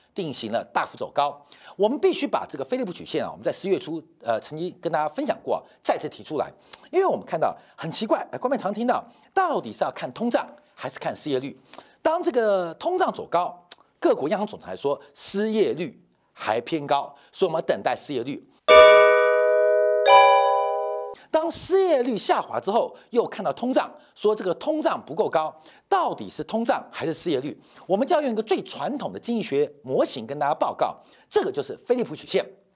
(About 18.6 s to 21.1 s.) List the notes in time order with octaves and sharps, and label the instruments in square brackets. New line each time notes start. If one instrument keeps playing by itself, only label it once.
[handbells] G#4 B4 D#5 [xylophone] D6 C#7
[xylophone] C#5 G5 B5